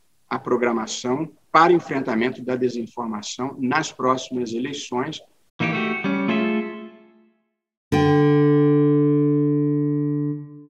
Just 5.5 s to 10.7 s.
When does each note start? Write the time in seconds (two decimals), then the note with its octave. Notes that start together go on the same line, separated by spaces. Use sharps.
5.60 E3 A#3 D#4 F#4 G4
5.73 A3 F#4 G4
6.04 G3 C#4
6.28 A3 F4 G#4 A4 E5
7.92 D3 G5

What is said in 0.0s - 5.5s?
a programação para enfrentamento da desinformação nas próximas eleições,